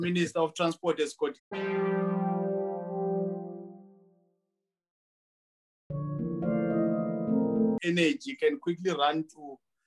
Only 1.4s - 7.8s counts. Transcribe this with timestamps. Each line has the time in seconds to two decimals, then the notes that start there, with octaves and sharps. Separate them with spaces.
1.51 F3 G3 G4
5.90 D3 F3 C#5
6.18 E3 F3 A#3
6.42 E3 A3 C5 D5 F5
6.70 E4 D#5
7.27 A3 C4 A#4
7.56 A3